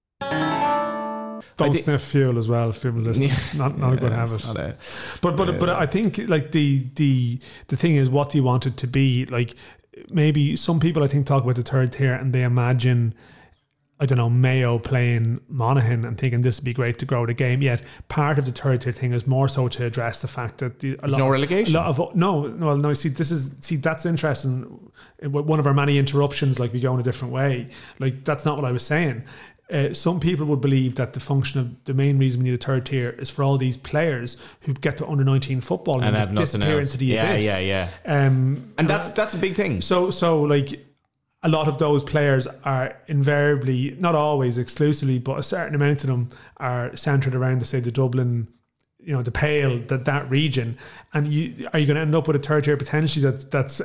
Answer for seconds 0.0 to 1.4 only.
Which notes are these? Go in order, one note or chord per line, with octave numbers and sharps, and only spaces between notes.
C#4
D#3
E4
A3
D4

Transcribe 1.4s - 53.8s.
I Don't thi- sniff fuel as well. If people listen, not not a good Yeah, habit. a- But but but I think like the the the thing is, what do you want it to be? Like maybe some people I think talk about the third tier and they imagine. I don't know, Mayo playing Monaghan and thinking this would be great to grow the game. Yet part of the third tier thing is more so to address the fact that the, a lot, no relegation. A lot of no, no, no. See, this is see that's interesting. One of our many interruptions, like we go in a different way. Like that's not what I was saying. uh, some people would believe that the function of the main reason we need a third tier is for all these players who get to under 19 football And just have nothing disappear else. into the Yeah, abyss. yeah, yeah. Um, And that's that's a big thing. so, so like a lot of those players are invariably, not always exclusively, but a certain amount of them are centered around, say, the Dublin, you know, the Pale, that that region. And you are you going to end up with a third tier potentially that that's